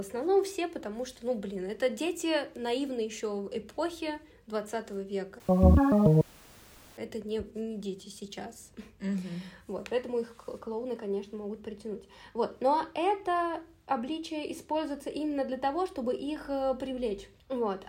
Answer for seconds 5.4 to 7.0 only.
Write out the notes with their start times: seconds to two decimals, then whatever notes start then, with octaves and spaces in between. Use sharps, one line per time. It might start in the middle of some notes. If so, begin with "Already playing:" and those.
5.49 F#3
5.62 D#2
5.77 C#4
5.92 G#3
6.06 D#3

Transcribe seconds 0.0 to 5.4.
В основном все, потому что, ну, блин, это дети наивные еще в эпохе 20 века,